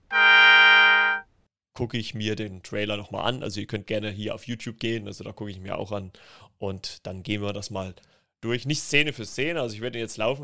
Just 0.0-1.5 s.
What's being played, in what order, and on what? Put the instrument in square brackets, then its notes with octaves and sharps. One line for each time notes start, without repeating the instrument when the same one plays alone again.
[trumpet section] G#3 A#4 G5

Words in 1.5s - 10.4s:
gucke ich mir den Trailer nochmal an. Also ihr könnt gerne hier auf YouTube gehen. Also da gucke ich mir auch an. Und dann gehen wir das mal durch. Nicht Szene für Szene. Also ich werde ihn jetzt laufen